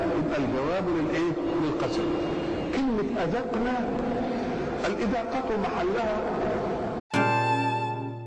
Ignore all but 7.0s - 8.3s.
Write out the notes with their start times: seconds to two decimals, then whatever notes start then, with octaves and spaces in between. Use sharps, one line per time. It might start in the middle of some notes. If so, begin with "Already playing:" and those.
7.14 A#2 C#3 G3 G#3 C5 F5 A5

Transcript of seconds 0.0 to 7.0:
يبقى الجواب للإيه؟ للقسم. كلمة أذقنا الإذاقة محلها